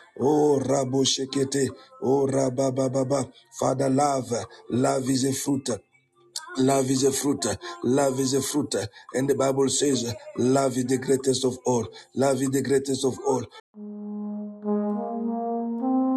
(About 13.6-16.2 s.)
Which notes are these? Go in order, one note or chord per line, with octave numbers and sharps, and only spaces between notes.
G#3
G#3
A#3
A#3
C4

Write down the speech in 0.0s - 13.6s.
Oh, Rabo Shekete. Oh, Rabababa. Father, love. Love is a fruit. Love is a fruit. Love is a fruit. And the Bible says, love is the greatest of all. Love is the greatest of all.